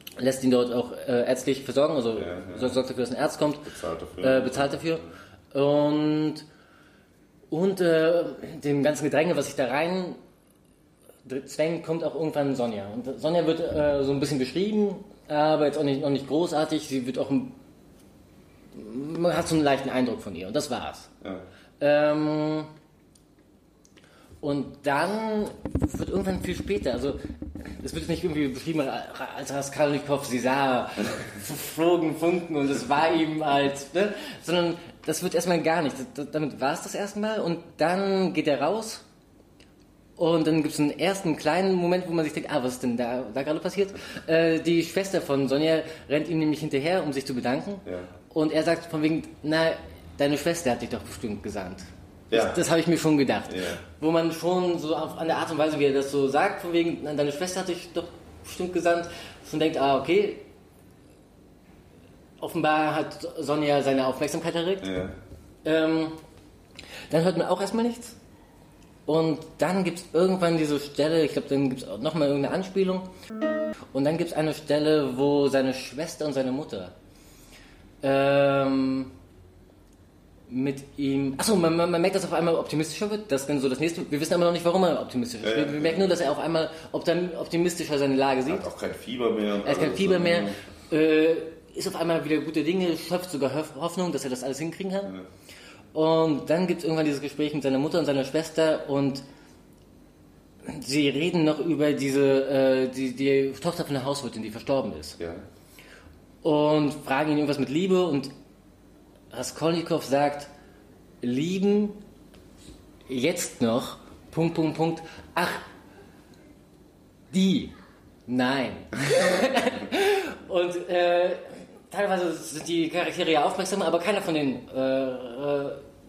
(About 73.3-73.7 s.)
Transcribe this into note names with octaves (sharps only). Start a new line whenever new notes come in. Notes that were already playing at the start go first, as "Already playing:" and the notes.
Already playing: A3
D#4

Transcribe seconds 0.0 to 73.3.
lässt ihn dort auch äh, ärztlich versorgen, also ja. sorgt dafür, dass ein Arzt kommt, Bezahlt dafür. äh, bezahlt dafür und und äh, dem ganzen Gedränge, was sich da rein zwängt, kommt auch irgendwann Sonja. Und Sonja wird äh, so ein bisschen beschrieben, aber jetzt auch nicht, noch nicht großartig. Sie wird auch ein, man hat so einen leichten Eindruck von ihr und das war's. Ja. Ähm, und dann wird irgendwann viel später, also es wird nicht irgendwie beschrieben, als Raskolnikow sie sah, flogen Funken und es war ihm als, ne? sondern das wird erstmal gar nicht. Das- Damit war es das erstmal und dann geht er raus und dann gibt es einen ersten kleinen Moment, wo man sich denkt, ah, was ist denn da, da gerade passiert? Äh, die Schwester von Sonja rennt ihm nämlich hinterher, um sich zu bedanken. Ja. Und er sagt von wegen, na, deine Schwester hat dich doch bestimmt gesandt. Ja. Das, das habe ich mir schon gedacht. Ja. Wo man schon so auf, an der Art und Weise, wie er das so sagt, von wegen, na, deine Schwester hat dich doch bestimmt gesandt, schon denkt, ah, okay. Offenbar hat Sonja seine Aufmerksamkeit erregt. Ja. Ähm, dann hört man auch erstmal nichts. Und dann gibt es irgendwann diese Stelle, ich glaube, dann gibt es nochmal irgendeine Anspielung.